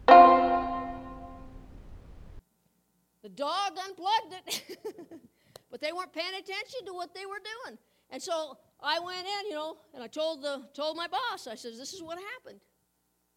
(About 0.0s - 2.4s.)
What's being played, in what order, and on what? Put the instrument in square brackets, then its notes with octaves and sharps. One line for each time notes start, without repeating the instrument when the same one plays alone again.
[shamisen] C4 F4